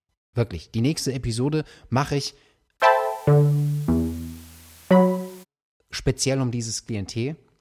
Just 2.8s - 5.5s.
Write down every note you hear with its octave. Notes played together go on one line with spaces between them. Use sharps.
A4 C5 E5 G5 A5 B5
D3
E2
F#3 B5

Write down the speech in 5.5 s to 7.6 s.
speziell um dieses Klientel,